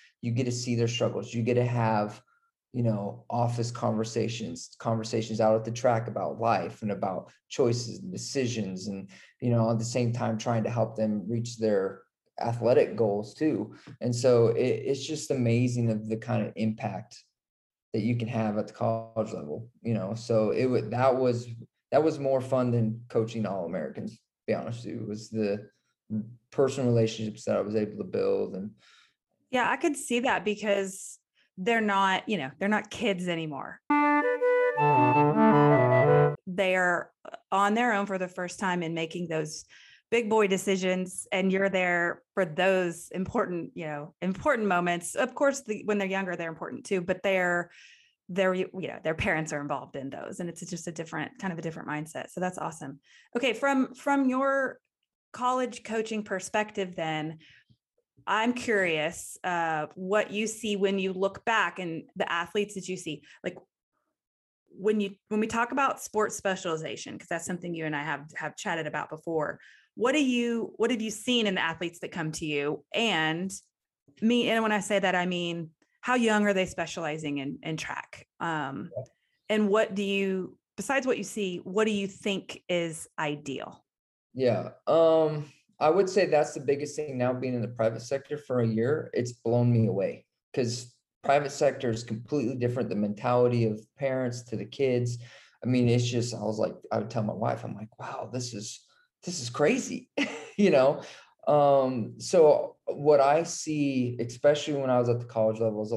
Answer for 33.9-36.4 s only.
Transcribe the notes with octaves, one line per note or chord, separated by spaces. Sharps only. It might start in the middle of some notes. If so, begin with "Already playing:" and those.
Already playing: D4
D5
B4
B4
D5
D3 A5
B2 D4
D3 D4
A3 D4
D3 B5
E5
B2
E5
D3
B4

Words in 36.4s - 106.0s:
They're on their own for the first time and making those big boy decisions and you're there for those important you know important moments of course the, when they're younger they're important too but they're their you know their parents are involved in those and it's just a different kind of a different mindset. So that's awesome. Okay from from your college coaching perspective then i'm curious uh, what you see when you look back and the athletes that you see like when you when we talk about sports specialization because that's something you and i have have chatted about before what do you what have you seen in the athletes that come to you? And me and when i say that i mean how young are they specializing in in track? Um, and what do you besides what you see what do you think is ideal? Yeah um i would say that's the biggest thing now being in the private sector for a year it's blown me away because private sector is completely different the mentality of parents to the kids. I mean it's just i was like i would tell my wife i'm like wow this is this is crazy you know? Um, so what I see, especially when I was at the college level, is a